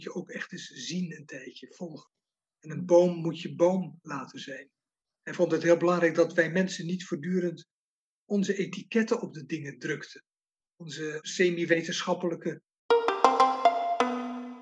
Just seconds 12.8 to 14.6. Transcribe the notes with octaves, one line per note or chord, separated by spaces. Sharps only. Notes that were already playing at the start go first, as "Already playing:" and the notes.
A#4
G4
C4
C4
F5
B3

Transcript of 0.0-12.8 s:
je ook echt eens zien een tijdje, volgen. En een boom moet je boom laten zijn. Hij vond het heel belangrijk dat wij mensen niet voortdurend onze etiketten op de dingen drukten. Onze semi-wetenschappelijke